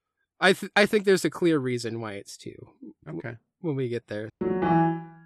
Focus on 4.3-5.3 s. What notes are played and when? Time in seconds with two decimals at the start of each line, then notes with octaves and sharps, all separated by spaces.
4.41 F#3
4.62 E3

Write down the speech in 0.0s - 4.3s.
I th- I think there's a clear reason why it's two Okay. when we get there.